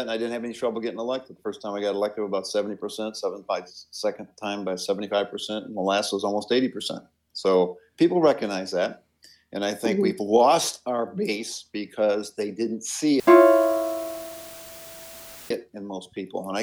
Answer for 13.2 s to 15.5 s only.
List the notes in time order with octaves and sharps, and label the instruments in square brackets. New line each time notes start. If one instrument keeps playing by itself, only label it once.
[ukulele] E4 F4 C#5